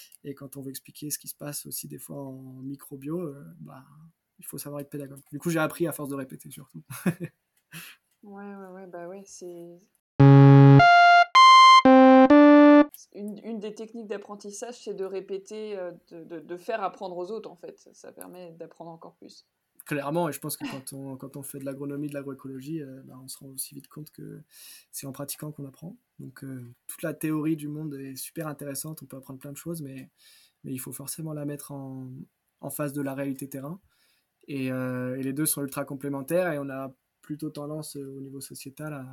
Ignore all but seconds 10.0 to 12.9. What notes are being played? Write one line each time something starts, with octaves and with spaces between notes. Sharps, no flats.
C#3
F5
C6
C4
D4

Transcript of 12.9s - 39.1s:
une, des techniques d'apprentissage, c'est de répéter, euh, de, faire apprendre aux autres en fait. Ça permet d'apprendre encore plus. Clairement, et je pense que quand on, fait de l'agronomie, de l'agroécologie, euh, bah, on se rend aussi vite compte que c'est en pratiquant qu'on apprend. Donc euh, toute la théorie du monde est super intéressante, on peut apprendre plein de choses, mais, il faut forcément la mettre en, face de la réalité terrain. Et, les deux sont ultra complémentaires et on a plutôt tendance au niveau sociétal à